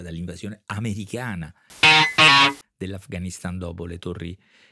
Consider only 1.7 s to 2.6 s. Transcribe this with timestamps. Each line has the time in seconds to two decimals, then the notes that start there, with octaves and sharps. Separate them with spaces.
1.84 D#3
2.20 D#3
2.28 C#3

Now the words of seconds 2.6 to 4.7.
dell'Afghanistan dopo le torri